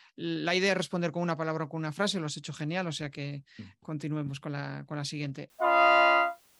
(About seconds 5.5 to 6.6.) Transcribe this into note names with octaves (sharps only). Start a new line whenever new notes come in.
C#4 F4 D#5 F5 B5 D#6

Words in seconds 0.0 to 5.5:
la idea es responder con una palabra o con una frase, lo has hecho genial, o sea que mm. continuemos con la, con la siguiente.